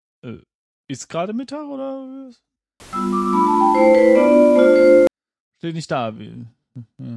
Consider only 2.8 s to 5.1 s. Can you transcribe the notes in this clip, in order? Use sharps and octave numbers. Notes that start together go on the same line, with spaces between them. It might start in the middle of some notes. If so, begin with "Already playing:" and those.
G3 B3 F4 E6
D6
A3 D4 F4 B5
A5
G5
A3 E4 C5
B4
B3 D4 F4 D5
A3 D4 F4 C5
C5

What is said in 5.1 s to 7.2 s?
steht nicht da? Ja.